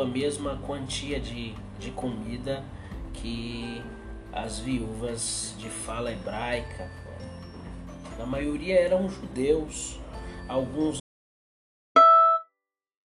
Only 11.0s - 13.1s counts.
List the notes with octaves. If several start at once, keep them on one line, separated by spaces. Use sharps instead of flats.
E5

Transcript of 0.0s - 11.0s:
a mesma quantia de, de comida que as viúvas de fala hebraica. Na maioria eram judeus, alguns